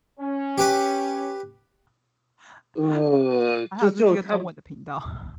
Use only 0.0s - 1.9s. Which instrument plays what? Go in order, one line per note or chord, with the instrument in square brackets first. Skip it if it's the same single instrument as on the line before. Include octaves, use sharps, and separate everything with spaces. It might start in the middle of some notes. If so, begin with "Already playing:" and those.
[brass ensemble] C#4
[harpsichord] G4 B4 D6